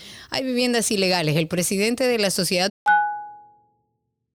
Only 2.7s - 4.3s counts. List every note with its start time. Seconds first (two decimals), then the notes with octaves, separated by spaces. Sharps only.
2.86 G#5 F#6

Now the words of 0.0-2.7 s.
Hay viviendas ilegales. El presidente de la Sociedad